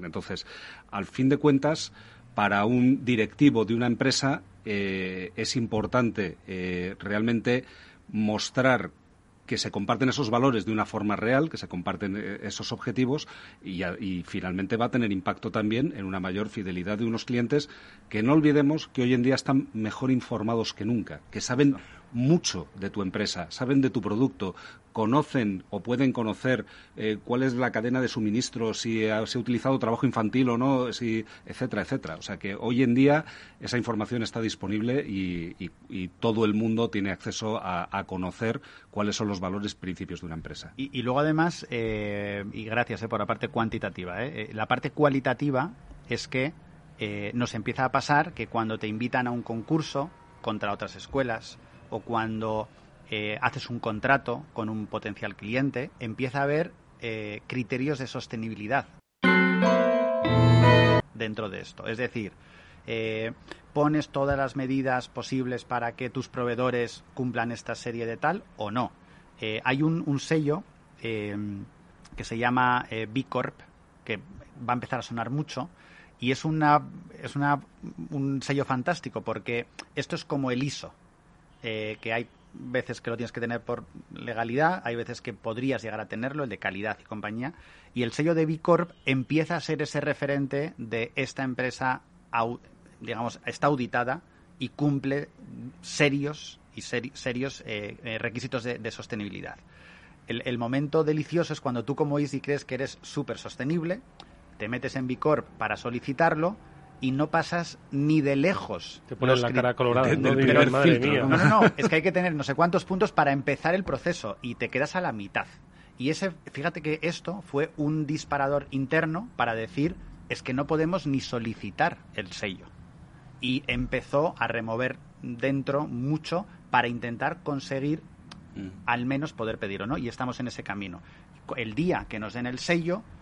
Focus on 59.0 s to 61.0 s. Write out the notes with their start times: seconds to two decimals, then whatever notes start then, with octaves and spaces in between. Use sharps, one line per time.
59.24 F#3 C4 A4 F#6 C7
59.62 A#3 B3 C5 E5 B5
60.25 E2 A#2 E4 A4
60.62 B4 D#5